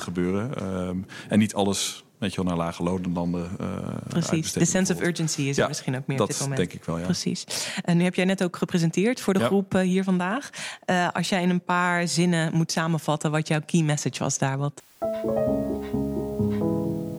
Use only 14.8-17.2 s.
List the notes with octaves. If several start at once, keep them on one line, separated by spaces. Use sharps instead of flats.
A3 E5
A3 C#5
D#5
C#2
G#3
C#2
G#3
G#2
E3
E3